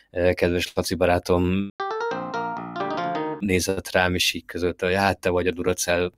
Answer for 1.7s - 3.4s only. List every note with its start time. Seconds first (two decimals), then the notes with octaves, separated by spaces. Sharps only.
1.80 G4
1.91 A4
2.01 A#4
2.11 A#1 C4 C5
2.34 A#1 A#3 A#4
2.57 A#1
2.76 F4
2.80 D2 G3 G4
2.91 D#4
2.97 F3 F4
3.04 D2
3.15 D#3 D#4